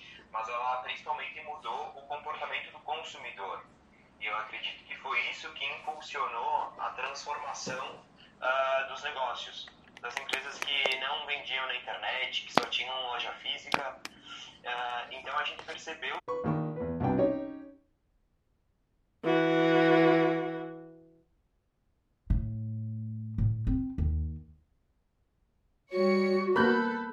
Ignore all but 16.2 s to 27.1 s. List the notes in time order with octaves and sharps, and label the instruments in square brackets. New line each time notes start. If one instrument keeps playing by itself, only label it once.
[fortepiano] B4 C#6
A#1 D#3 C#6
E2 B4
C2 B2 B3 D4 G5
C#4 D#4 G4 C#5
[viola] E3 F#4
[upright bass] A2
A2
C4
D#2
[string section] G3 C#5 C#7 [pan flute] F#4
[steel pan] A#3 B3 A#4 [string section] A4 [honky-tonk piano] B5 F#6 G6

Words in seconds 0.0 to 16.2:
Mas ela principalmente mudou o comportamento do consumidor. E eu acredito que foi isso que impulsionou a transformação uh, dos negócios. Das empresas que não vendiam na internet, que só tinham loja física, Uh, então a gente percebeu